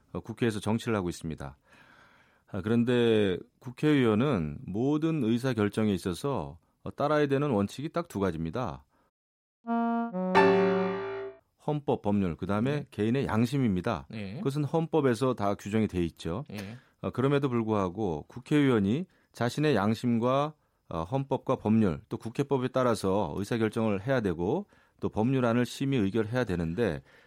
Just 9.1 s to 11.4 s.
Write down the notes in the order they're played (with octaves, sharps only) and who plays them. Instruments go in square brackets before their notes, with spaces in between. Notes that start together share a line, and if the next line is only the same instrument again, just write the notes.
[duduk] A#3
F#3
[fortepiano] A1 A5 [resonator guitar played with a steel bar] C#4 G4 F#5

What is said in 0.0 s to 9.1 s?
어, 국회에서 정치를 하고 있습니다. 아, 그런데 국회의원은 모든 의사 결정에 있어서 어, 따라야 되는 원칙이 딱 두 가지입니다.